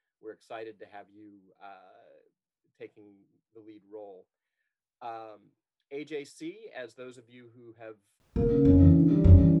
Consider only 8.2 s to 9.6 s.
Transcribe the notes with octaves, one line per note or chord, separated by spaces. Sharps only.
C#3 A#3
C#3
F2 C#4
E3
D3
G3
F2 C#4
E3